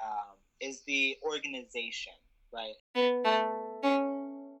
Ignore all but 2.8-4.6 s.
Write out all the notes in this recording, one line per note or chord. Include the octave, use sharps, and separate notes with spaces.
B3
A3
C#4